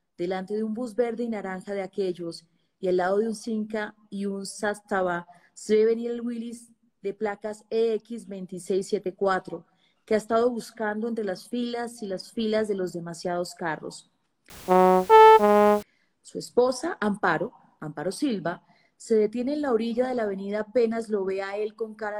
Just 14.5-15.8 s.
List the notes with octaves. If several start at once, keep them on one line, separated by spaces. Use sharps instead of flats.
F#3
A4
G#3